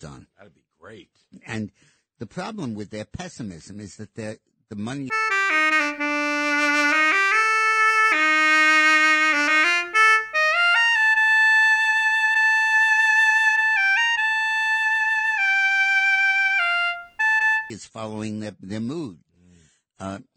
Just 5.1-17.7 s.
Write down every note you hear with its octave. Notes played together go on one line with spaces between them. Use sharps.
A4
G4
D#4
D#4
D4
D4
D#4
G4
A4
D#4
D4
D#4
F4
A4
D#5
F5
A#5
A5
A5
A5
A5
G5
A#5
A5
G5
F5
A5
A5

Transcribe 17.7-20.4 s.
is following their, their mood. Uh,